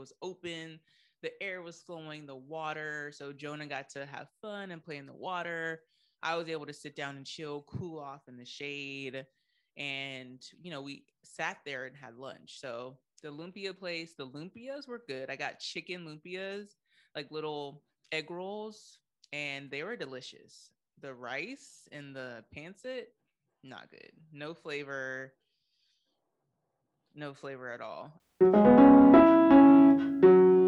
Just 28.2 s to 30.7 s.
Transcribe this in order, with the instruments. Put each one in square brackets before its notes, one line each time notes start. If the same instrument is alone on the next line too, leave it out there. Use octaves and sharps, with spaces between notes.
[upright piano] F#3
G#3
B3
C#4
E4
C#4
F#3